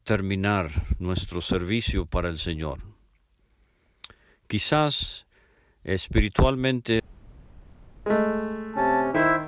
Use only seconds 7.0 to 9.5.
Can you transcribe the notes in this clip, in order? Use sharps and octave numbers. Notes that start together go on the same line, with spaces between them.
G#3 A3
C3 C#4 A5
D#3 E4 C5 E5